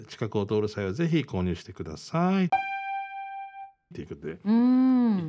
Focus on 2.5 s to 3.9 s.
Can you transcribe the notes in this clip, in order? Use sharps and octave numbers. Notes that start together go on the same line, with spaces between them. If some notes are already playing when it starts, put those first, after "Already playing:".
G5